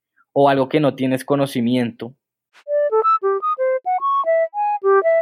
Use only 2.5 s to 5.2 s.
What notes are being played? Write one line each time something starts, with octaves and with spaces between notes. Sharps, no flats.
D5
A4
E6
G4
D#6
C5
F#5
C#6
E5
G#5
G4
E5